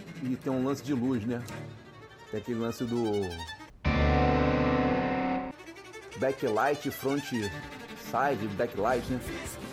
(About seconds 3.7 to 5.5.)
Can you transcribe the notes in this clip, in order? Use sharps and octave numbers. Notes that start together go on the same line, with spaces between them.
D2 B2 D3 F#3 C4 B4 D5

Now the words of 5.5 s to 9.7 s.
backlight, front side, backlight, né?